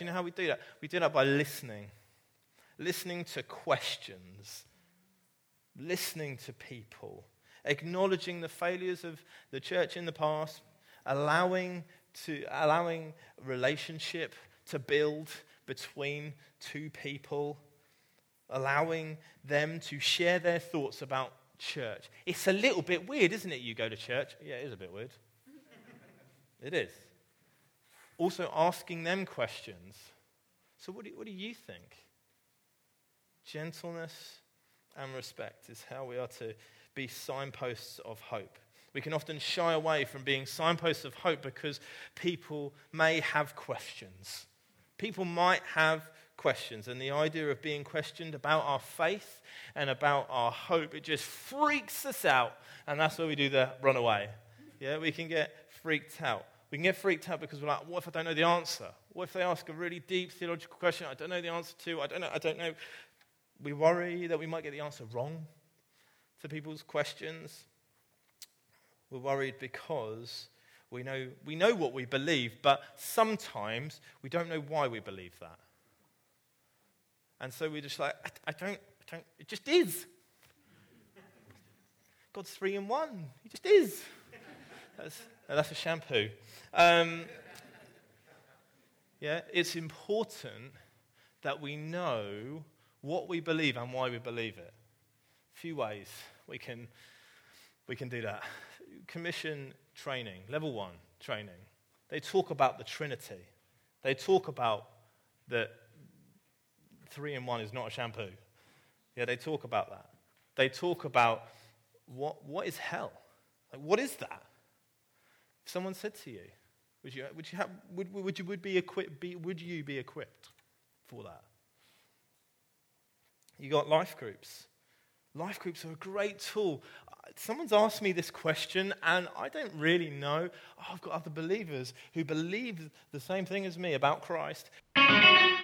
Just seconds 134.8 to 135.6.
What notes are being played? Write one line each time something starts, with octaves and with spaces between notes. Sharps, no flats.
C#4
G#3
F#4
F#4